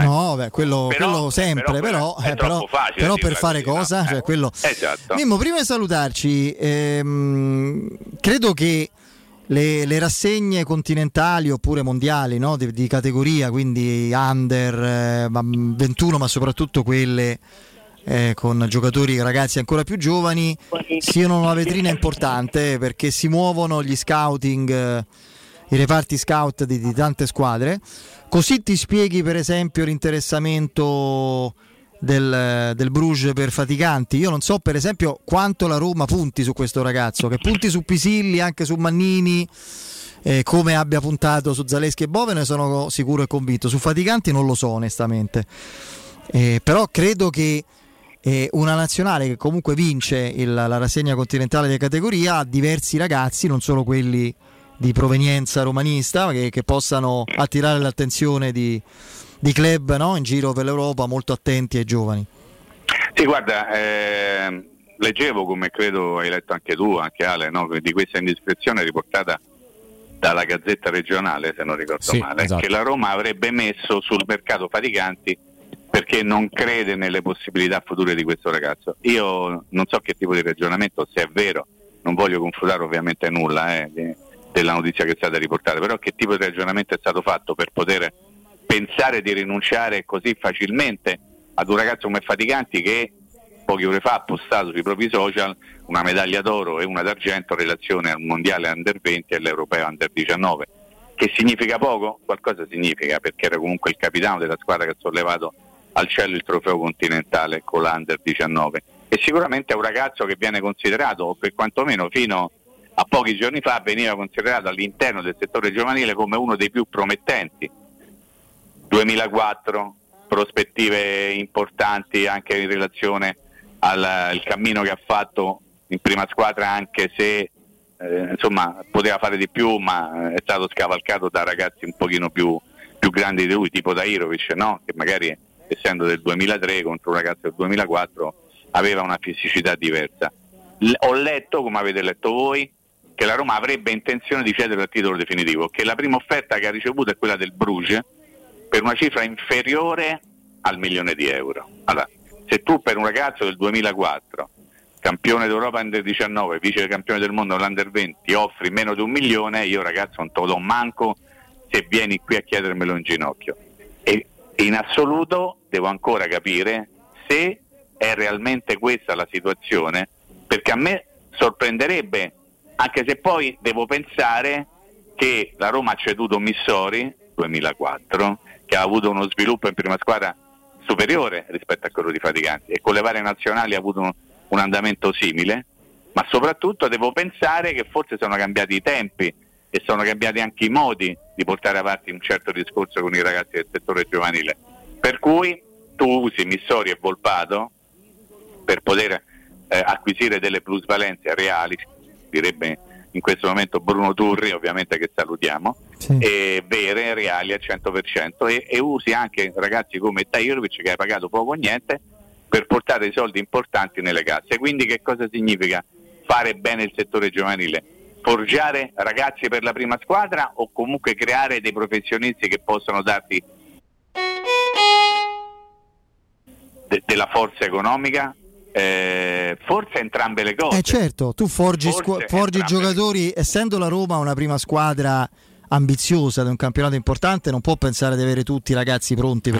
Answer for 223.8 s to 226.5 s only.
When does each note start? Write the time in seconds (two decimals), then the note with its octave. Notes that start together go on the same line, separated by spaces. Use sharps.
224.16 F#4
224.46 B4
224.75 G#4